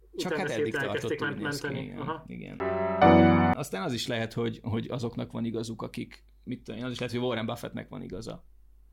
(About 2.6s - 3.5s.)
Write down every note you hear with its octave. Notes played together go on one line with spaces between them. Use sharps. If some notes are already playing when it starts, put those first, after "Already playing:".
Already playing: F#2 G3 E5
F#2 E3 B3 D5 F#5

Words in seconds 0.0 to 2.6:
csak hát eddig tartott, menteni. Igen, Aha. igen.